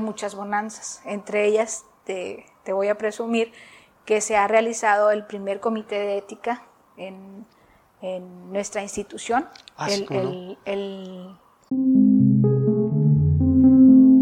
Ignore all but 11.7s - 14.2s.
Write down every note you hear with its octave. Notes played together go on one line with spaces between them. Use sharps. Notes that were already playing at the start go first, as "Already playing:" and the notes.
C4
G#3
C3
G#4
A3
D3
F2
C4
C4
A3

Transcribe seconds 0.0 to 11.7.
muchas bonanzas. Entre ellas, te, voy a presumir que se ha realizado el primer comité de ética en, nuestra institución. Ah, el,